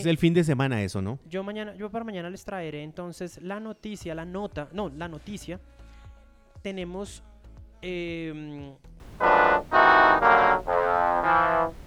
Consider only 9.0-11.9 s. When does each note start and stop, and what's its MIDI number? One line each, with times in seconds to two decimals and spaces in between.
9.21 9.56 42
9.21 9.56 45
9.21 9.56 53
9.21 9.56 56
9.21 9.56 62
9.21 9.56 71
9.72 10.16 48
9.72 10.16 51
9.72 10.16 52
9.72 10.16 57
9.72 10.16 63
9.72 10.16 66
10.21 10.54 50
10.21 10.54 51
10.21 10.54 54
10.21 10.54 55
10.21 10.54 58
10.68 11.21 41
11.23 11.64 52
11.23 11.64 53